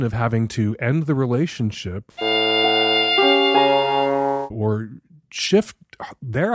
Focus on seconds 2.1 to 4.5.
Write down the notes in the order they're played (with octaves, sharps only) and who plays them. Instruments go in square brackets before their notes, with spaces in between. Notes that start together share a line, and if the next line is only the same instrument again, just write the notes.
[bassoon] A2 [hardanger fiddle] F5
[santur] F#5
C#4 G4
[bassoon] C#3 [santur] G#5 A#5